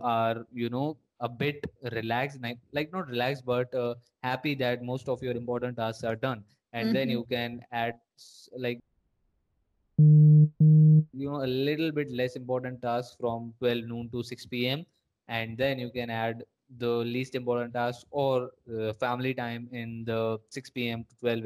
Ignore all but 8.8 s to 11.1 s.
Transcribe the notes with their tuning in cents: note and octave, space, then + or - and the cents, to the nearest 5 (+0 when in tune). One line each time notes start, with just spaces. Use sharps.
D#3 -45
D#3 -10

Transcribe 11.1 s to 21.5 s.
you know a little bit less important tasks from 12 noon to 6 p.m and then you can add the least important tasks or uh, family time in the 6 p.m to 12